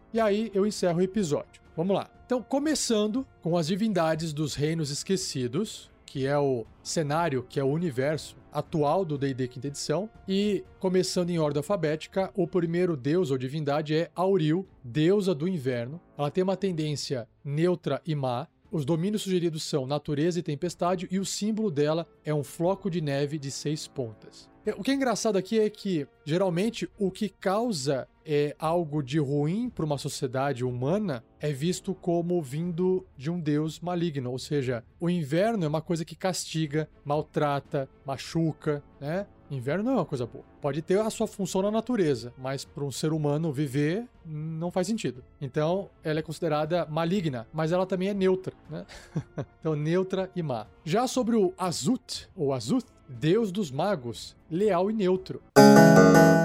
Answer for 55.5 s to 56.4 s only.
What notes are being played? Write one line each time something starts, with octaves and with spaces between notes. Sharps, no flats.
C#3 G#3
E3
F#2
E3